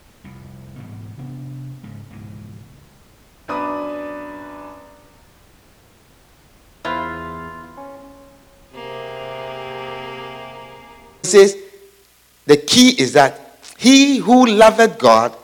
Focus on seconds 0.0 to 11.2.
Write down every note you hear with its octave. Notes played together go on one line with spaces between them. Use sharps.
C2 F2
G#2 B2 E3 G3
C3 B3 D4
G#2 C#3
C#2 G#2 B2 E3
F#2 B3 D4 B4 D5 D#6
E2 E4 F4 B4 C5
C#4
C3 A#3 G#4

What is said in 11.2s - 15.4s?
says, the key is that he who loveth God